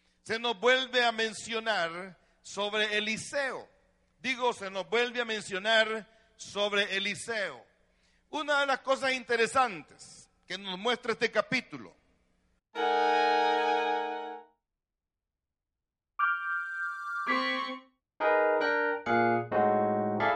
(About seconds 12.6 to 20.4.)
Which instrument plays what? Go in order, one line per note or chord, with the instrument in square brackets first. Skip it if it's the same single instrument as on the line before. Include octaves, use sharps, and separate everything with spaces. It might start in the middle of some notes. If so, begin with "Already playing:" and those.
[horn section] A3 D#4 A#4 F#5 G#5
[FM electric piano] D6 F6 G6
[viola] C4 C#6 [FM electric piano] D6 G#6 B6
[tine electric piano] D#4 G#4 A#4 B4 D#5
D4 A#4 G5 F#6 A#6
A#2 G#4 F5 F#6 C#7
A2 G#3 C4 D#4 F#4
E4 G#4 A4 D5 E5 F5